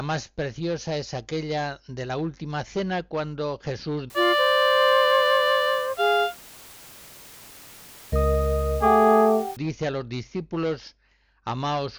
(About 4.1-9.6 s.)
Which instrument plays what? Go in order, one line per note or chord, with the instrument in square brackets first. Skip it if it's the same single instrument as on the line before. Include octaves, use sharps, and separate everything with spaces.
[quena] F4 [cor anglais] D5
[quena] C5
[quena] G#4 [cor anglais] F5
[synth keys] C#2 D#6 [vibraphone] A#4 D#5
[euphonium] A3 [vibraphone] G4 F#5 G5 [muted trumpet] G#4 [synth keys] D6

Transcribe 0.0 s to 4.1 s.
más preciosa es aquella de la última cena cuando Jesús